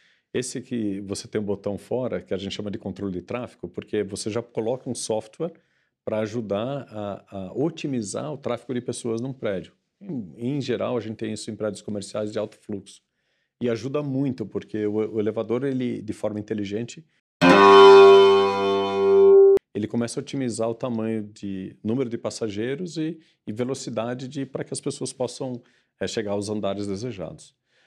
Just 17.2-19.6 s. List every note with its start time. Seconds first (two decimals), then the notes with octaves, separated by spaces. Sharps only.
17.41 F2
17.49 G2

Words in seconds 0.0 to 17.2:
Esse que você tem um botão fora, que a gente chama de controle de tráfego, porque você já coloca um software para ajudar a, a, otimizar o tráfego de pessoas num prédio. Em, em, geral, a gente tem isso em prédios comerciais de alto fluxo. E ajuda muito, porque o, o elevador, ele, de forma inteligente,